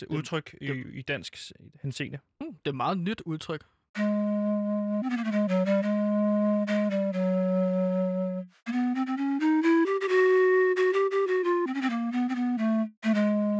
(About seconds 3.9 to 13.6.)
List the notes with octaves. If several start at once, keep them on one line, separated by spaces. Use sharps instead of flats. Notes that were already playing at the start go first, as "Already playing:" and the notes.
G#3
C4
B3
A#3
A3
G#3
F#3
G3
G#3
G#3
G3
F#3
A#3
B3
C4
C4
C#4
D#4
E4
G4
G4
F#4
F#4
G4
G4
F#4
F4
C4
C#4
C4
A#3
B3
C4
B3
A3
A3
G#3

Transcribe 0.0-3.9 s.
udtryk i, i dansk henseende. Hmm, det er et meget nyt udtryk.